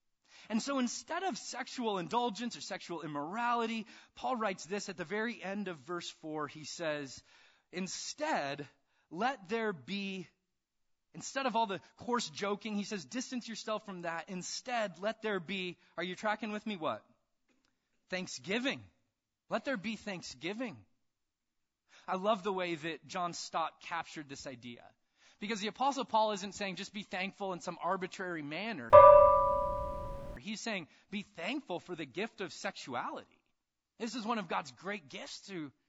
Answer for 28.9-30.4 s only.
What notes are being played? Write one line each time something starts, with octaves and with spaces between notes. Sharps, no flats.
C#5 D5 B5 D6